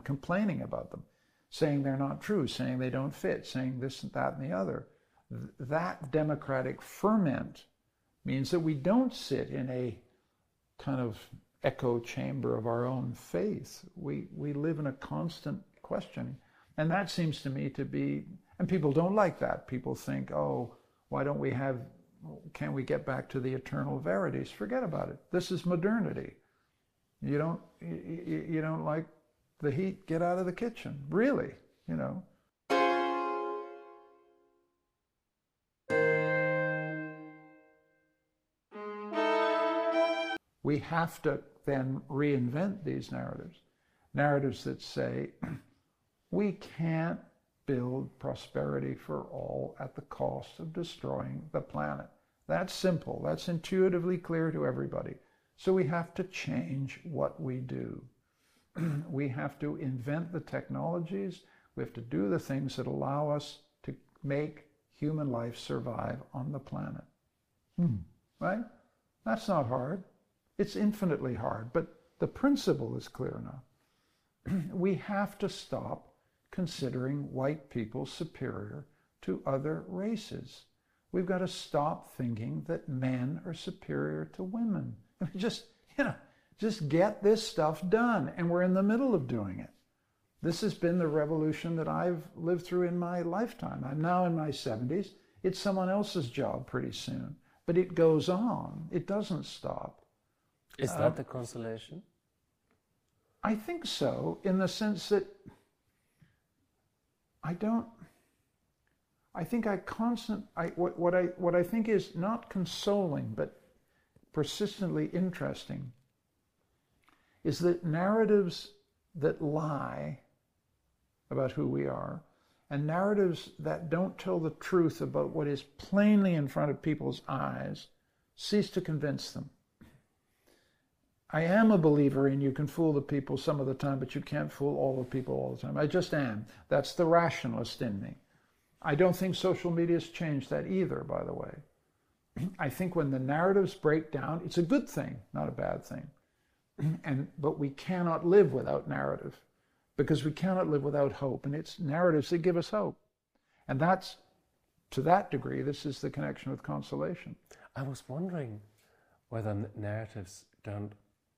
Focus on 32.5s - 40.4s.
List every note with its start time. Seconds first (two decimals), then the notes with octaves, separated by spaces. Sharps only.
32.70 C#4 F4 G#4 C5
35.90 D#3 C5
38.73 G#3
39.13 D#4 E4 A4
39.92 G5